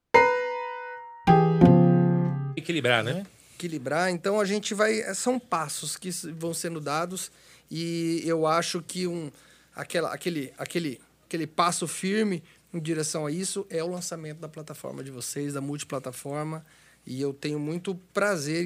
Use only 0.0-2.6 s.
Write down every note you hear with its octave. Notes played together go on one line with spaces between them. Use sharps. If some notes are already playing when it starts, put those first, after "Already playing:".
B4 A#5 B5 C7
E3 G4 G#4
C#3 F3 B3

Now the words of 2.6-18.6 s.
equilibrar, né? Equilibrar. Então a gente vai. São passos que vão sendo dados e eu acho que um, aquela, aquele, aquele, aquele passo firme em direção a isso é o lançamento da plataforma de vocês, da multiplataforma. E eu tenho muito prazer